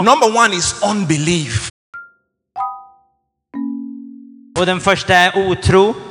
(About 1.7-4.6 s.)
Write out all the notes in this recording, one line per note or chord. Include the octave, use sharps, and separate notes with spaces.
F6
F#5 G5 B5 D#6
A#3 C#4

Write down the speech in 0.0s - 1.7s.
Number one is unbelief.